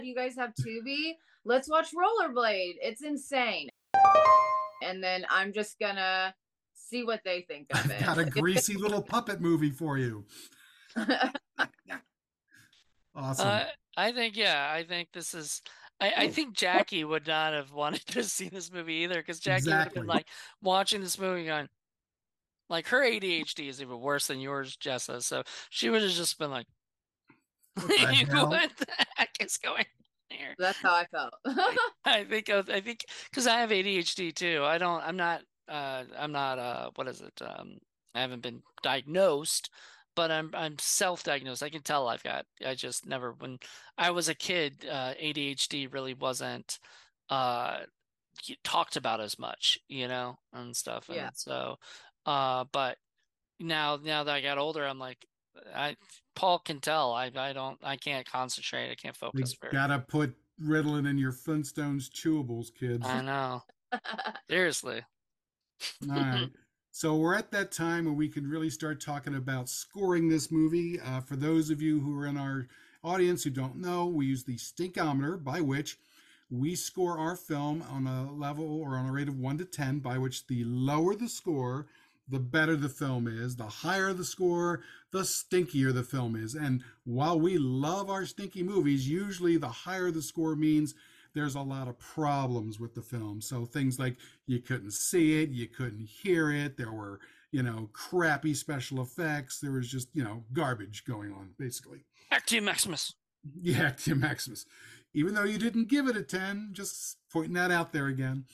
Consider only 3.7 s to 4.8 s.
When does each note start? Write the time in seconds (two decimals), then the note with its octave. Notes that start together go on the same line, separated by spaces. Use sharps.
3.94 G5
4.05 D6
4.15 D#5
4.25 C6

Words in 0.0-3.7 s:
Do you guys have Tubi? Let's watch Rollerblade. It's insane.